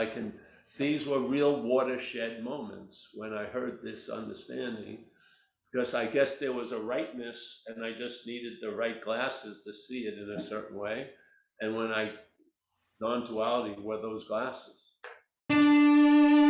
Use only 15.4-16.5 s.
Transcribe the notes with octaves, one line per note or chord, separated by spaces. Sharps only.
D4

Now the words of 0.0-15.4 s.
can. These were real watershed moments when I heard this understanding because I guess there was a rightness and I just needed the right glasses to see it in a certain way. And when I, non-duality were those glasses.